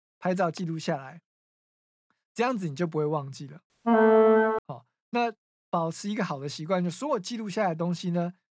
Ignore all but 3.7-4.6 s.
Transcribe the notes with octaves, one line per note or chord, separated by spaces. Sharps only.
A#3
A3